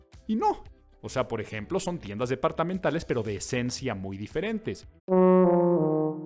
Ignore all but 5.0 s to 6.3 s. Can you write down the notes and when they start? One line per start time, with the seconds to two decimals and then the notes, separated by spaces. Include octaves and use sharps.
5.10 F#3
5.44 F3
5.77 D#3